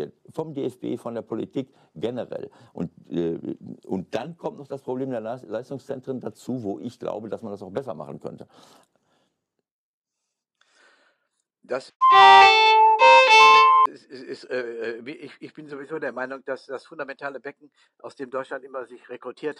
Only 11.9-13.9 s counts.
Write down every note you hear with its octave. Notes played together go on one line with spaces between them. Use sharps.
C6
G4
A#5
A4 A5
C5 A#5
A4
C6